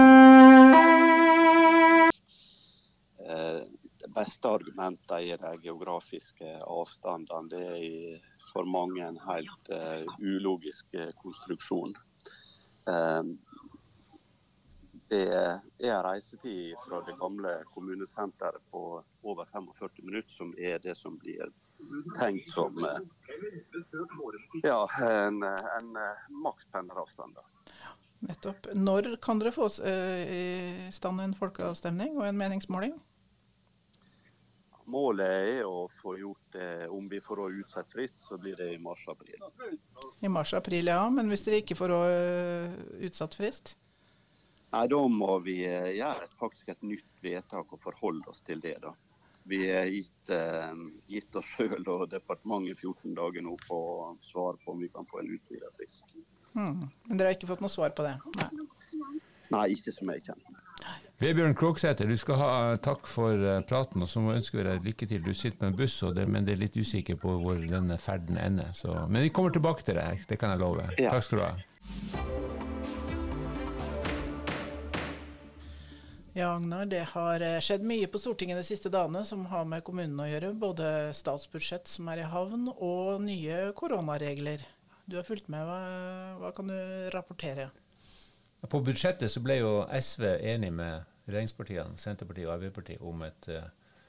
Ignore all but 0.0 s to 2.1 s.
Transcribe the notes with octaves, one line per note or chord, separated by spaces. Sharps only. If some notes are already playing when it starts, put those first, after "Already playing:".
Already playing: C4
E4